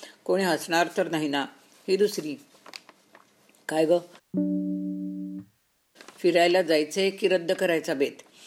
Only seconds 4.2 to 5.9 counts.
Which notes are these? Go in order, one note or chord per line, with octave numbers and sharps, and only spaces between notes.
F#3 D4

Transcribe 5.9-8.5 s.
फिरायला जायचे की रद्द करायचा बेत?